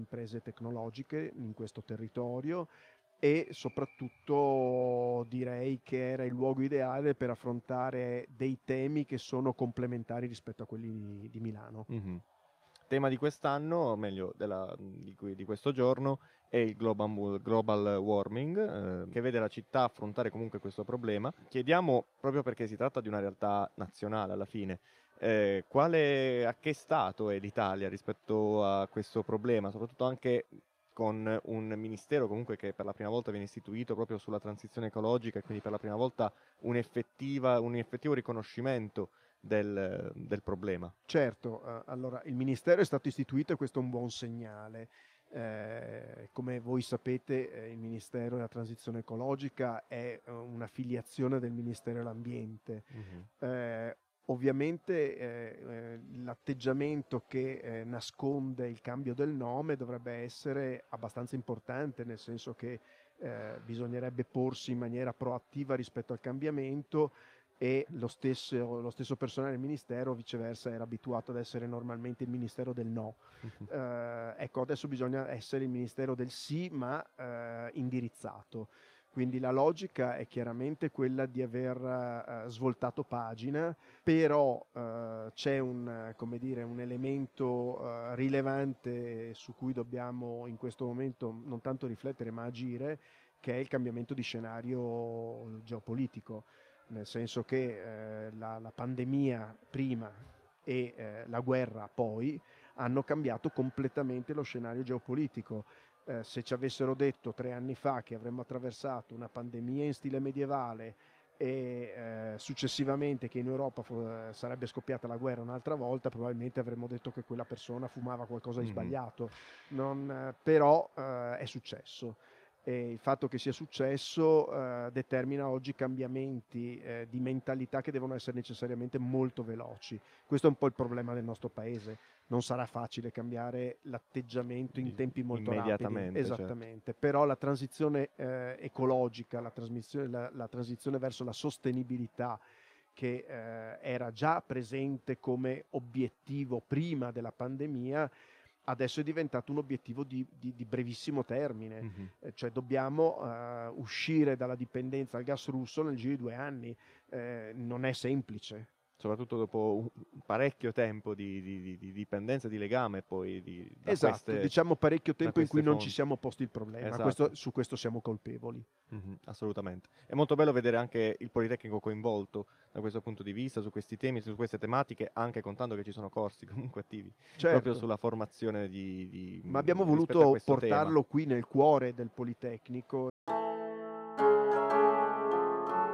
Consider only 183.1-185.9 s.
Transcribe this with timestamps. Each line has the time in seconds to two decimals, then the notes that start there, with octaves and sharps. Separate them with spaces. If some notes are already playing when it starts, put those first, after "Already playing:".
183.28 E3 A3
184.17 C#3 G#3 C#4
184.51 G#4 A#4 C#5 E5
184.70 G#3 A3 C#4 G4
185.31 F3
185.67 F#3 A4